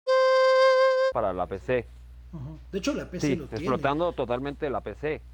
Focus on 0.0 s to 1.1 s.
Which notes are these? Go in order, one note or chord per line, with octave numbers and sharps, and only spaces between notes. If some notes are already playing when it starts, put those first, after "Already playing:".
C5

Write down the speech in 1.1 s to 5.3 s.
para la PC. Ujú. De hecho, la PC Sí, lo tiene explotando totalmente la PC.